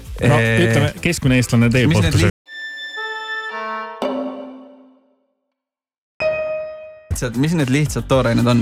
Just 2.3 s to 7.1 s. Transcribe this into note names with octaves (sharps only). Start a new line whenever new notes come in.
A6
A4
A3 A#4
C4 C#5 D5
D#5 D#7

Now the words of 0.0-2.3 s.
no Eh, ütleme, keskmine eestlane teeb mis need õhtusööki.